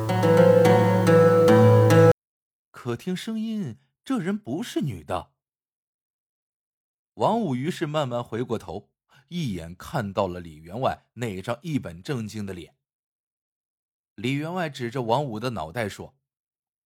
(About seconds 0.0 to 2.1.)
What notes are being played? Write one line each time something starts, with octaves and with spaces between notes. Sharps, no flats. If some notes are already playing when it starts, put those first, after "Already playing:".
Already playing: A2
F#3
E3
F3
A2 F#3
E3
A2
E3